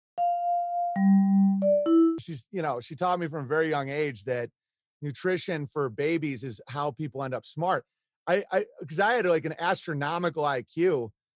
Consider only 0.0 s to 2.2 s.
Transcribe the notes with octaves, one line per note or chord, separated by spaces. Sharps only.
F5
G3
D5
E4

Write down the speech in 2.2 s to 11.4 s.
She's you know she taught me from a very young age that nutrition for babies is how people end up smart. I I because I had like an astronomical IQ.